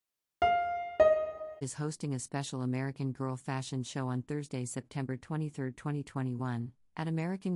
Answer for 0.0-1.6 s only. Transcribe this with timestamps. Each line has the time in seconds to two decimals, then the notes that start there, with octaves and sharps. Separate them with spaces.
0.42 F5
1.00 D#5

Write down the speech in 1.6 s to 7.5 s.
is hosting a special American Girl Fashion Show on Thursday, September 23, 2021, at American